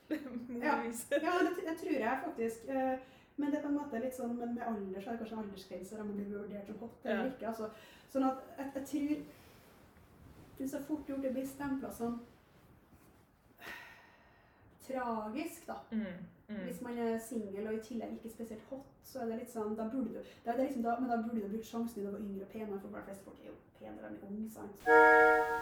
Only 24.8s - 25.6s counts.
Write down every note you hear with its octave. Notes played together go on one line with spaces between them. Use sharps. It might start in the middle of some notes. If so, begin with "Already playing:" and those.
D#4 A#4 F#5 G#6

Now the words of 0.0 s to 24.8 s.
ja. Ja, det, det tror jeg faktisk. Eh, Men det er på en måte litt sånn, men med alder så er det kanskje en aldersgrense der man blir vurdert som hot eller Ja. ikke. Altså. Sånn at jeg, jeg tror det er så fort gjort det blir stempla som tragisk, da. Mm. Mm. Hvis man er singel og i tillegg ikke spesielt hot, så er det litt sånn, da burde du, da liksom, da, men da burde du brukt sjansen din å var yngre og penere, for de fleste folk er jo penere enn unge, sant?